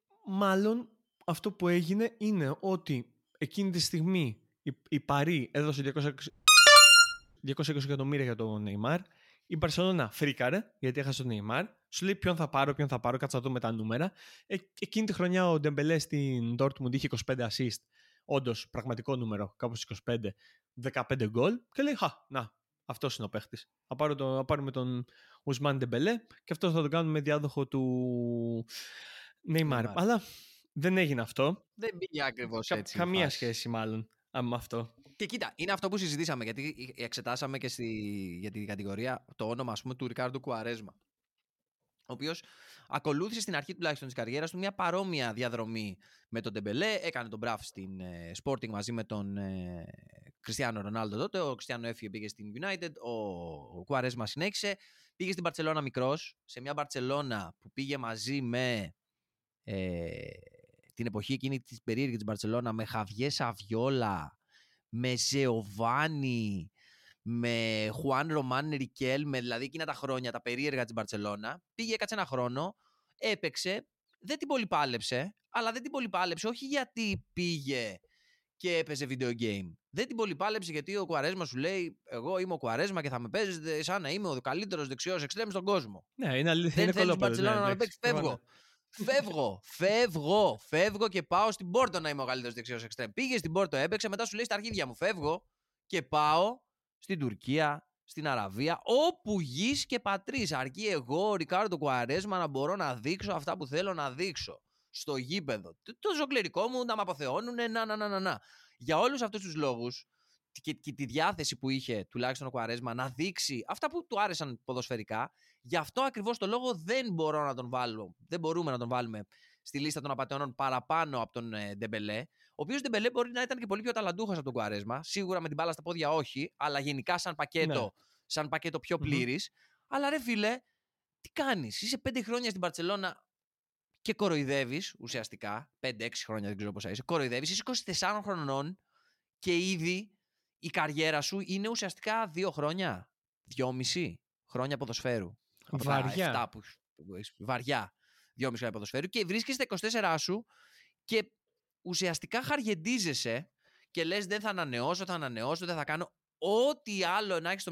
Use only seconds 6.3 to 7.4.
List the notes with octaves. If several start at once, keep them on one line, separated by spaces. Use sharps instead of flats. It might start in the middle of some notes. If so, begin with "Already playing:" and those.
D#6
F6
D5
F6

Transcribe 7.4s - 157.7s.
220 εκατομμύρια για τον Neymar. Η Μπαρσελόνα φρίκαρε γιατί έχασε τον Neymar. Σου λέει ποιον θα πάρω, ποιον θα πάρω, κάτσα δούμε τα νούμερα ε, εκείνη τη χρονιά ο Ντεμπελέ στην Dortmund είχε 25 assist. Όντως πραγματικό νούμερο, κάπως 25 15 γκολ. Και λέει χα, να, αυτός είναι ο παίχτης. Θα, το, πάρουμε τον Ουσμάν Ντεμπελέ και αυτό θα τον κάνουμε διάδοχο του Νεϊμάρ. Αλλά δεν έγινε αυτό. Δεν πήγε ακριβώς έτσι. Καμία σχέση μάλλον με αυτό. Και κοίτα, είναι αυτό που συζητήσαμε γιατί εξετάσαμε και στη, για την κατηγορία το όνομα ας πούμε, του Ρικάρντο Κουαρέσμα ο οποίος ακολούθησε στην αρχή τουλάχιστον της καριέρας του μια παρόμοια διαδρομή με τον Τεμπελέ. Έκανε τον Μπραφ στην ε, Sporting μαζί με τον Κριστιανό Ρονάλντο τότε. Ο Κριστιανό έφυγε, πήγε στην United. Ο, ο Κουαρέσμα συνέχισε. Πήγε στην Παρσελώνα μικρός, σε μια Μπαρσελώνα που πήγε μαζί με ε, την εποχή εκείνη της περίεργη της Μπαρσελώνα με Χαβιέ Σαβιόλα, με Ζεοβάνι, με Χουάν Ρωμάν Ρικέλ, με δηλαδή εκείνα τα χρόνια, τα περίεργα της Μπαρσελόνα. Πήγε, έκατσε ένα χρόνο, έπαιξε, δεν την πολυπάλεψε, αλλά δεν την πολυπάλεψε όχι γιατί πήγε και έπαιζε video game. Δεν την πολυπάλεψε γιατί ο Κουαρέσμα σου λέει: Εγώ είμαι ο Κουαρέσμα και θα με παίζετε σαν να είμαι ο καλύτερος δεξιός εξτρέμ στον κόσμο. Ναι, είναι αλήθεια. Δεν είναι θέλεις Μπαρσελόνα ναι, να με εντάξει, παίξεις. Φεύγω. ναι. φεύγω, φεύγω, φεύγω και πάω στην Πόρτο να είμαι ο καλύτερος δεξιός εξτρέμ. Πήγε στην Πόρτο, έπαιξε, μετά σου λέει στα αρχίδια μου: Φεύγω και πάω στην Τουρκία, στην Αραβία, όπου γης και πατρί. Αρκεί εγώ, ο Ρικάρντο Κουαρέσμα, να μπορώ να δείξω αυτά που θέλω να δείξω. Στο γήπεδο. Το- Το ζωκλερικό μου να με αποθεώνουν, να, να, να, να, να. Για όλους αυτούς τους λόγους και, και τη διάθεση που είχε τουλάχιστον ο Κουαρέσμα να δείξει αυτά που του άρεσαν ποδοσφαιρικά, γι' αυτό ακριβώς το λόγο δεν μπορώ να τον βάλω. Δεν μπορούμε να τον βάλουμε στη λίστα των απαταιώνων παραπάνω από τον ε, Ντεμπελέ. Ο οποίος Ντεμπελέ μπορεί να ήταν και πολύ πιο ταλαντούχος από τον Κουαρέσμα. Σίγουρα με την μπάλα στα πόδια όχι, αλλά γενικά σαν πακέτο, Ναι. σαν πακέτο πιο Μμμ. πλήρης. Αλλά ρε φίλε, τι κάνεις; Είσαι πέντε χρόνια στην Παρσελώνα και κοροϊδεύεις ουσιαστικά. 5-6 χρόνια δεν ξέρω πόσα είσαι. Κοροϊδεύεις. Είσαι 24 χρονών και ήδη η καριέρα σου είναι ουσιαστικά δύο χρόνια. Δυόμιση χρόνια ποδοσφαίρου. Από τα Βαριά. εφτά που, που έχεις- βαριά. Δυόμιση χρόνια ποδοσφαίρου και βρίσκεσαι στα 24 σου και ουσιαστικά χαργεντίζεσαι και λες δεν θα ανανεώσω, θα ανανεώσω, δεν θα κάνω ό,τι άλλο να έχεις στο